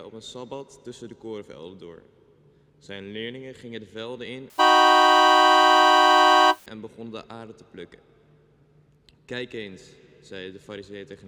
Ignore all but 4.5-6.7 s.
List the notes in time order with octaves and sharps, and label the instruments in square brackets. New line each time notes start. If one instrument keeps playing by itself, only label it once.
[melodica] D#4 F#4 G5 B5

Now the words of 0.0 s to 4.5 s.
op een sabbat tussen de korenvelden door. Zijn leerlingen gingen de velden in